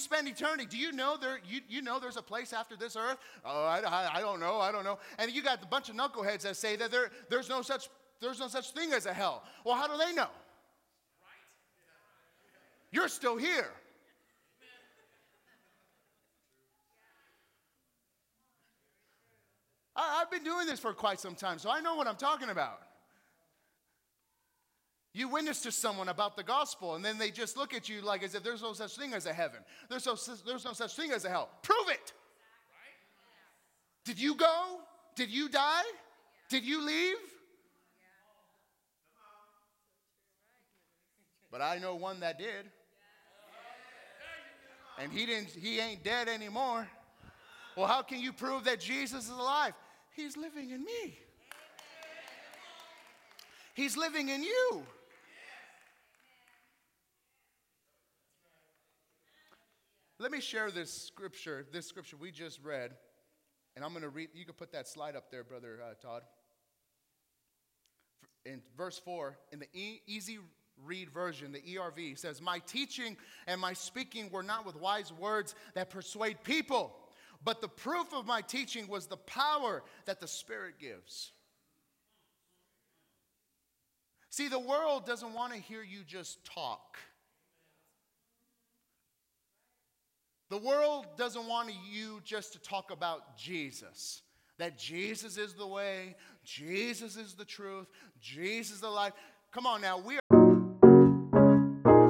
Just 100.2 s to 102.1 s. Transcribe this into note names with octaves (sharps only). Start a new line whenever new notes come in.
A#2 F#3 D#4
C#3 F#3 A#3 F#4
C#3 G#3 C#4
A#2 A#3 D#4 G#4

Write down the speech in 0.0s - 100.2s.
spend eternity? Do you know there, you, you know there's a place after this earth? Oh, I, I, I don't know. I don't know. And you got a bunch of knuckleheads that say that there, there's, no such, there's no such thing as a hell. Well, how do they know? You're still here. I, have been doing this for quite some time, so I know what I'm talking about. You witness to someone about the gospel, and then they just look at you like as if there's no such thing as a heaven. There's no, there's no such thing as a hell. Prove it. Did you go? Did you die? Did you leave? But I know one that did. And he didn't he ain't dead anymore. Well, how can you prove that Jesus is alive? He's living in me. He's living in you. Let me share this scripture, this scripture we just read, and I'm going to read. You can put that slide up there, Brother uh, Todd. In verse 4, in the easy read version, the ERV says, My teaching and my speaking were not with wise words that persuade people but the proof of my teaching was the power that the Spirit gives. See, the world doesn't want to hear you just talk. The world doesn't want you just to talk about Jesus. That Jesus is the way, Jesus is the truth, Jesus is the life. Come on now, we